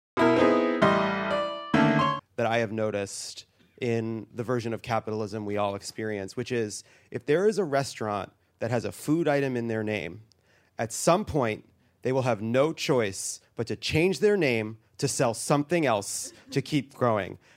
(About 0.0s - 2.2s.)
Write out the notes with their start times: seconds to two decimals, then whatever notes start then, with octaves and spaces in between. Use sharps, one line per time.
0.17 B2 E4 A#4
0.36 B3 C4 D#4 E4 G#4
0.82 A1 G3 D#5 C6
1.31 D5
1.74 D3 D#3 A3 A#3 C#4
1.99 C#5 C6